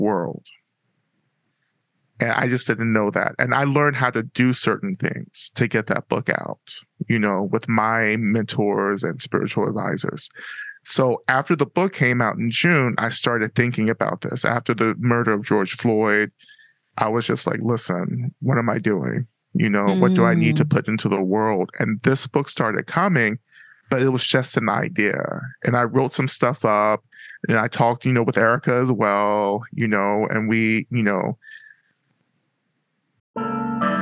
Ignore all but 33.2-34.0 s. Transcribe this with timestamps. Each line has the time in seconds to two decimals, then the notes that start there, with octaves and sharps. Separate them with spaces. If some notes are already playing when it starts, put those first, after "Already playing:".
33.36 C#2 A#3 A4
33.81 G3 D#4 B4 D5 E5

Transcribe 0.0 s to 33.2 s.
world. And I just didn't know that. And I learned how to do certain things to get that book out, you know, with my mentors and spiritual advisors. So after the book came out in June, I started thinking about this. After the murder of George Floyd, I was just like, listen, what am I doing? You know, mm. what do I need to mm. put into the world? And this book started coming, but it was just an idea. And I wrote some stuff up and I talked, you know, with Erica as well, you know, and we, you know,